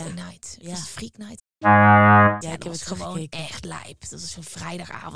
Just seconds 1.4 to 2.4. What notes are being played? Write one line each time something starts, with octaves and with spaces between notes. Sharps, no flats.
G#2 G#3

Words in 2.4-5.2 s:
Ja, Ja, ik dat heb was het gewoon echt lijp. Dat was een vrijdagavond.